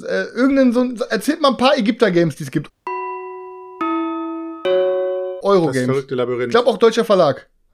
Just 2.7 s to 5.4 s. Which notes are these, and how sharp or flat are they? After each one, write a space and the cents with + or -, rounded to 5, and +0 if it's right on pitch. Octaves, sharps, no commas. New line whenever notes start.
F#4 +5 B5 +5
E4 -5 D#6 +35
F#4 +0 C#5 +0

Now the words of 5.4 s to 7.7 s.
Euro-Games. Das verrückte Labyrinth. Ich glaube auch deutscher Verlag.